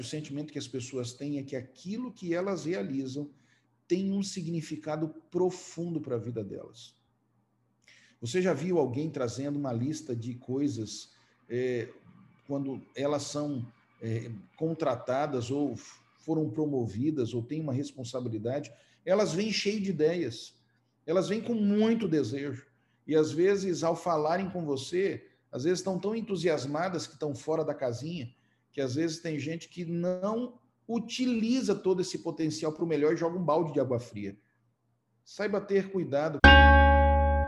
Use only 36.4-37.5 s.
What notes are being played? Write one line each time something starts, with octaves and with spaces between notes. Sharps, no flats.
D2 C#4 G6 F7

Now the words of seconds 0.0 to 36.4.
o sentimento que as pessoas têm é que aquilo que elas realizam tem um significado profundo para a vida delas. Você já viu alguém trazendo uma lista de coisas é, quando elas são é, contratadas ou foram promovidas ou têm uma responsabilidade? Elas vêm cheias de ideias. Elas vêm com muito desejo. E às vezes, ao falarem com você, às vezes estão tão entusiasmadas que estão fora da casinha, que às vezes tem gente que não utiliza todo esse potencial para o melhor e joga um balde de água fria. Saiba ter cuidado